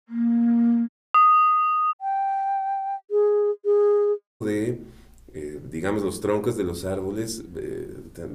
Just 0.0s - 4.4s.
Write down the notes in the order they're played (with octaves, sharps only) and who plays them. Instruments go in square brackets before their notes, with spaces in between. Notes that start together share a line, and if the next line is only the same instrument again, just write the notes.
[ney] A#3
[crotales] D#6
[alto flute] G5
G#4
G#4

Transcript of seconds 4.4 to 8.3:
de eh, digamos, los troncos de los árboles, eh,